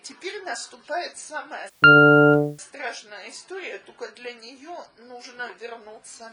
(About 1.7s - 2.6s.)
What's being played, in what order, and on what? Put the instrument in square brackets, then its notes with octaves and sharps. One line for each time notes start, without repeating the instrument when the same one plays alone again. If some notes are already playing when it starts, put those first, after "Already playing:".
[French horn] D3 [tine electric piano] F6